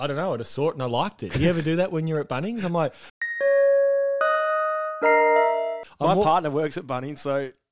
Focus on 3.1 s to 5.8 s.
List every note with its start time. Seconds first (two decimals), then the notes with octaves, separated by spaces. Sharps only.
3.22 A#6
3.41 C#5
4.21 D#5 D#6 F#6
5.02 D4 A#4 D#5 A#5 C7
5.36 E5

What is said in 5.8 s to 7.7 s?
I'm My wa- partner works at Bunnings, so